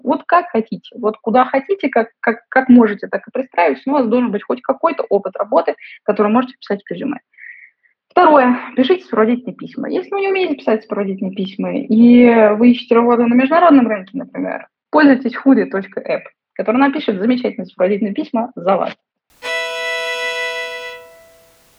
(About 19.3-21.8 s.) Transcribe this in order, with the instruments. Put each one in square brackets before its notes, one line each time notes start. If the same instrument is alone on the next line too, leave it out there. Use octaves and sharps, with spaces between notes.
[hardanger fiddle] B4 E5